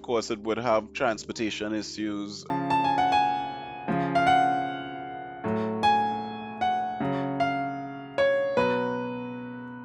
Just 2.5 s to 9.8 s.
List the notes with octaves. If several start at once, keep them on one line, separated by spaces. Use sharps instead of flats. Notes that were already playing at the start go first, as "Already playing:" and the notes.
Already playing: C#3 F3 A5
A5
G#5
F#5
G#5
C#3 F3
F5
F#5
A2 F#3
G#5
F#5
C#3 F#3
F5
C#5
B2 F#3 B4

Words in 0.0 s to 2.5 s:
course, it would have transportation issues,